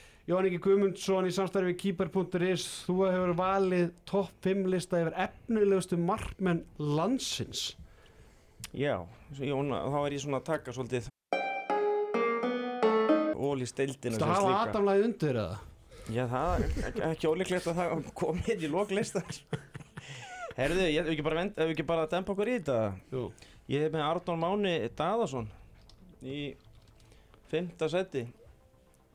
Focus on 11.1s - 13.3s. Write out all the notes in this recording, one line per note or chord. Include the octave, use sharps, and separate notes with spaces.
G5
G#4
A#3
B3
A3
D#4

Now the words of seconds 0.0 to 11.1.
Jón Ingi Guðmundsson í samstarfi við Keeper.is, þú hefur valið topp 5 lista yfir efnilegustu markmenn landsins. Já, Jón, þá er ég svona að taka svolítið